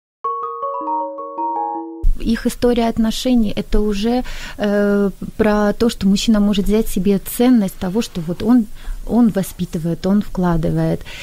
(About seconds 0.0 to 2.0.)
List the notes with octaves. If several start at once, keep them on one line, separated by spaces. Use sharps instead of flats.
A#4 C#6
A#4 D#6
C#5 C#6
B5
D#4
A#5
C#5
A#4 C#6
E4 A#5
A#4 G#5
E4